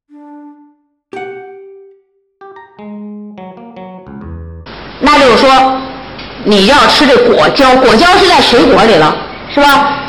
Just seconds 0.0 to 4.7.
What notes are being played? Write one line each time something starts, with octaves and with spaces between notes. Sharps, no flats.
D4
G4 F#5
G4
A#5
G#3
F#3
A#3
F#3
C#2
E2